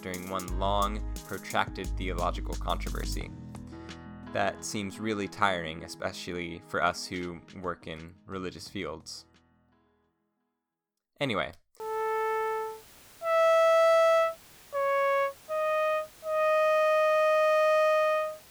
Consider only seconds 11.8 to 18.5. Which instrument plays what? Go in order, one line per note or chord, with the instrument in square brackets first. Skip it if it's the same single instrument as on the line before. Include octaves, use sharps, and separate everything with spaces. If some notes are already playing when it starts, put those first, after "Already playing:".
Already playing: [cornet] A4
E5
C#5
D#5
D#5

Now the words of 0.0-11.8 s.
during one long, protracted theological controversy. That seems really tiring, especially for us who work in religious fields. Anyway,